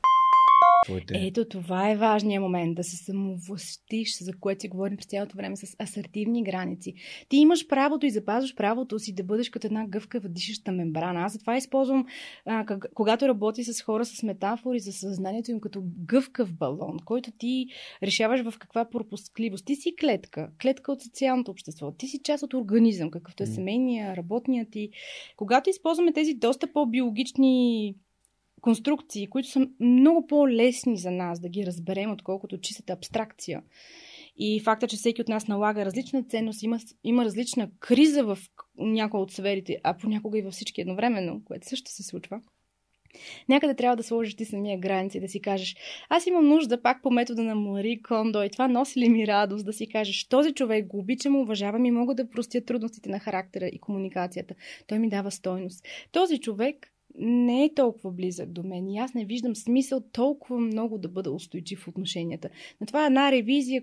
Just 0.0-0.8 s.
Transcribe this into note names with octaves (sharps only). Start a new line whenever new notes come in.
C6
C6
C#6
F5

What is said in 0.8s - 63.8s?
твоите. Ето, това е важният момент, да се самовластиш, за което си говорим през цялото време с асертивни граници. Ти имаш правото и запазваш правото си да бъдеш като една гъвкава дишаща мембрана. Аз затова използвам, а, когато работи с хора с метафори за съзнанието им като гъвкав балон, който ти решаваш в каква пропускливост. Ти си клетка, клетка от социалното общество. Ти си част от организъм, какъвто е семейния, работният ти. Когато използваме тези доста по-биологични конструкции, които са много по-лесни за нас да ги разберем, отколкото чистата абстракция. И факта, че всеки от нас налага различна ценност, има, има различна криза в някои от сферите, а понякога и във всички едновременно, което също се случва. Някъде трябва да сложиш ти самия граници да си кажеш, аз имам нужда пак по метода на Мари Кондо и това носи ли ми радост да си кажеш, този човек го обичам, уважавам и мога да простя трудностите на характера и комуникацията. Той ми дава стойност. Този човек не е толкова близък до мен и аз не виждам смисъл толкова много да бъда устойчив в отношенията. Но това е една ревизия,